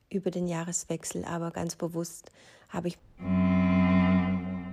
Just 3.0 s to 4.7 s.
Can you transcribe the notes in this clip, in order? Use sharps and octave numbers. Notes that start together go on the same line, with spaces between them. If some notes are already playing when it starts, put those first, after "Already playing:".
F#2 C4